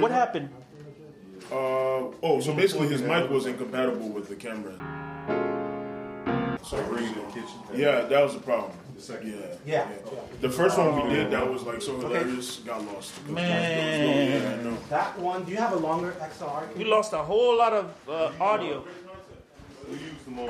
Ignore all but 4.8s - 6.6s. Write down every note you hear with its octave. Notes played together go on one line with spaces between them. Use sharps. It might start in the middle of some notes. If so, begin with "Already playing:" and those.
Already playing: D#2 C#3 F#3
B2 G#3 C#4 F4 A4
C#2 C3 F3 A#3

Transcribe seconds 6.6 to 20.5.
So yeah, that was the problem. Yeah. Yeah. The first one we did that was like so hilarious, got lost. Yeah, I Man, know. That one. Do you have a longer XLR? we lost a whole lot of uh, audio. We use them all.